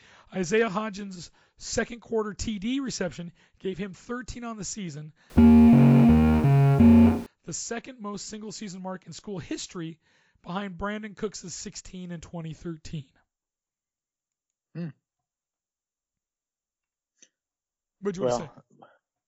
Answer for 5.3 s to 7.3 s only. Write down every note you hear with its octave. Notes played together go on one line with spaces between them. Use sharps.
D#2 A#3
C#3
D#2
C#3
F2 A#3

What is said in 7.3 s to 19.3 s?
the second most single season mark in school history, behind Brandin Cooks' 16 in 2013. Hmm. What'd you well, want to say?